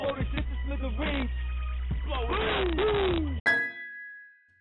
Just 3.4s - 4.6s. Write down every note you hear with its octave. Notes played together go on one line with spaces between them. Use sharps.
G#6 B6